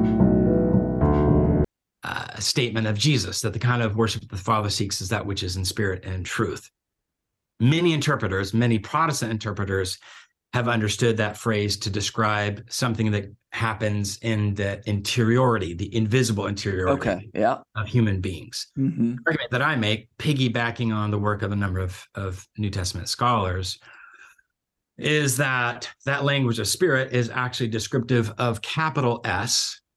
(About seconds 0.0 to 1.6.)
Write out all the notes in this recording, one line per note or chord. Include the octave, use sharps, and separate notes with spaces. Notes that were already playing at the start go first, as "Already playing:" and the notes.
Already playing: B1 A2 F#4
B1
E3
B1
D2
E1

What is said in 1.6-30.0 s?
uh, statement of Jesus that the kind of worship that the Father seeks is that which is in spirit and truth. Many interpreters, many Protestant interpreters, have understood that phrase to describe something that happens in the interiority, the invisible interiority Okay. Yeah. of human beings. hmm The argument that I make, piggybacking on the work of a number of, of New Testament scholars, is that that language of spirit is actually descriptive of capital S,